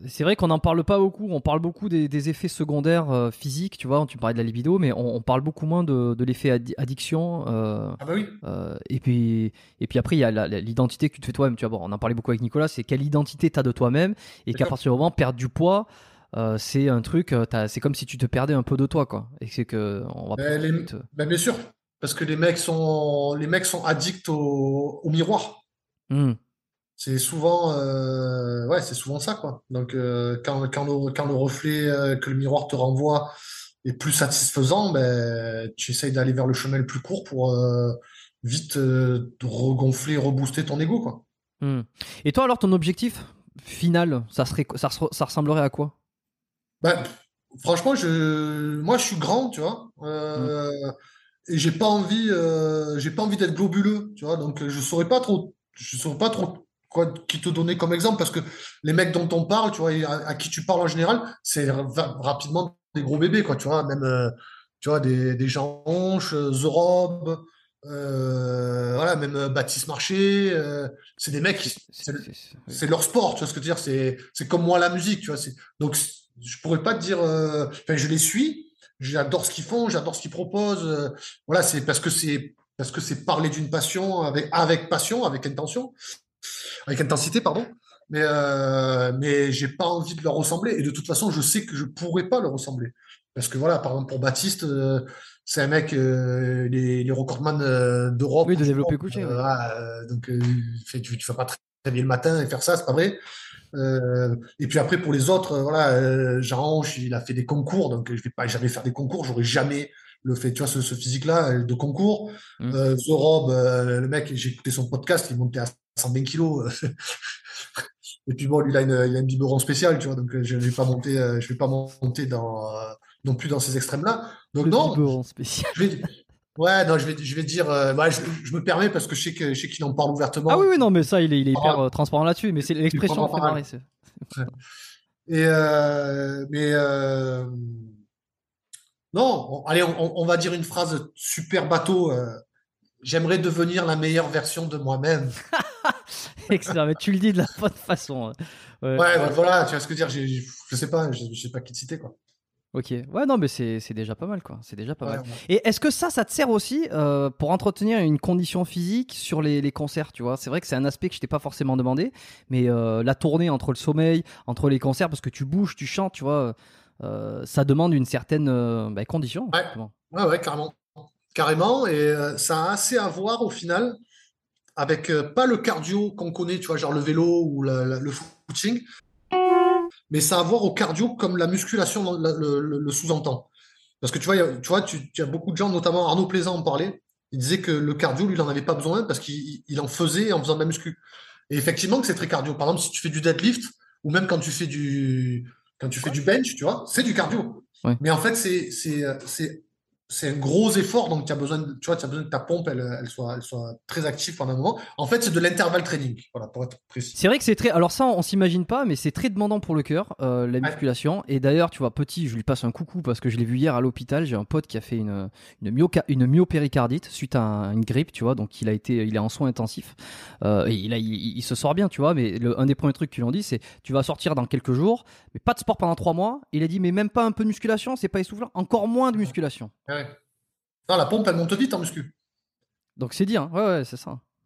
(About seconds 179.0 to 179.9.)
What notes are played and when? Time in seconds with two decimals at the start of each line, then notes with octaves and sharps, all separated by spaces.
179.32 F#4
179.46 F4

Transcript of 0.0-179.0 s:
C'est vrai qu'on n'en parle pas beaucoup. On parle beaucoup des, des effets secondaires euh, physiques, tu vois. Tu parlais de la libido, mais on, on parle beaucoup moins de, de l'effet addi- addiction. euh, Ah bah oui. euh, et puis, et puis après, il y a l'identité que tu te fais toi-même. Tu vois, bon, on en parlait beaucoup avec Nicolas. C'est quelle identité t'as de toi-même, et qu'à partir du moment perdre du poids, euh, c'est un truc. C'est comme si tu te perdais un peu de toi, quoi. Et c'est que on va. Ben, les- euh, Ben, bien sûr, parce que les mecs sont les mecs sont addicts au, au miroir. hmm. C'est souvent, euh, ouais, c'est souvent ça, quoi. Donc, euh, quand, quand le, quand le reflet euh, que le miroir te renvoie est plus satisfaisant, ben, tu essayes d'aller vers le chemin le plus court pour euh, vite euh, te regonfler, rebooster ton ego, quoi. Hmm. Et toi, alors, ton objectif final, ça serait, ça, se- ça ressemblerait à quoi? Ben, franchement, je, moi, je suis grand, tu vois, euh, et j'ai pas envie, euh, j'ai pas envie d'être globuleux, tu vois. Donc, je saurais pas trop, je saurais pas trop quoi qui te donner comme exemple parce que les mecs dont on parle, tu vois, à, à qui tu parles en général, c'est ra- rapidement des gros bébés, quoi, tu vois, même, euh, tu vois, des, des gens hanches, euh, The Rob, euh, voilà, même euh, Baptiste Marché, euh, c'est des mecs qui, c'est le- C'est- c'est- c'est leur sport, tu vois ce que je veux dire, c'est, c'est comme moi la musique, tu vois, c'est, donc, je pourrais pas te dire, euh, enfin, je les suis, j'adore ce qu'ils font, j'adore ce qu'ils proposent, euh, voilà, c'est parce que c'est, parce que c'est parler d'une passion avec, avec passion, avec intention, avec intensité, pardon, mais, euh, mais j'ai pas envie de leur ressembler, et de toute façon, je sais que je pourrais pas leur ressembler, parce que voilà, par exemple, pour Baptiste, euh, c'est un mec, euh, les, les recordman euh, d'Europe. Oui, de développer couché, euh, ouais. voilà, euh, donc, euh, fait, tu, tu vas pas très bien le matin et faire ça, c'est pas vrai. Euh, et puis après pour les autres, euh, voilà, euh, Jean il a fait des concours, donc je vais pas jamais faire des concours, j'aurais jamais le fait, tu vois, ce, ce physique-là de concours. Mm. Euh, The Rob, euh, le mec, j'ai écouté son podcast, il montait à 120 kilos. et puis bon, lui, il a une, il a une biberon spécial, tu vois, donc euh, je vais pas monter, euh, je vais pas monter dans euh, non plus dans ces extrêmes-là. Donc Le non, biberon spécial. je vais, ouais, non, je vais, je vais dire, euh, ouais, je, je me permets parce que je sais que je sais qu'il en parle ouvertement. Ah oui, oui, non, mais ça, il est, il est Ah. hyper transparent là-dessus. Mais c'est l'expression fait c'est- Et euh, mais euh, non, on- allez, on, on va dire une phrase super bateau. J'aimerais devenir la meilleure version de moi-même. Excellent. Mais tu le dis de la bonne façon. hein. Ouais. Ouais, voilà, tu vois ce que je veux dire. Je sais pas, je, sais pas qui te citer quoi. Ok. Ouais, non, mais c'est déjà pas mal, quoi. C'est déjà pas Ouais, mal. ouais. Et est-ce que ça, ça te sert aussi euh, pour entretenir une condition physique sur les, les concerts, tu vois? C'est vrai que c'est un aspect que je t'ai pas forcément demandé, mais euh, la tournée entre le sommeil, entre les concerts, parce que tu bouges, tu chantes, tu vois, euh, ça demande une certaine bah, condition. Ouais. Ouais, ouais, carrément, carrément. Et ça a assez à voir au final avec euh, pas le cardio qu'on connaît, tu vois, genre le vélo ou la- la- le footing,